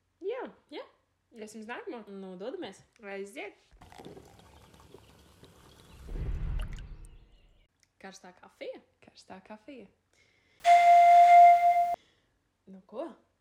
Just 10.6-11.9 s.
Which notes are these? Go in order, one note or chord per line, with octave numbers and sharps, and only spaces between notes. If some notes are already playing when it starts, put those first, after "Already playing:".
F5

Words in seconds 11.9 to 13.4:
Nu, ko?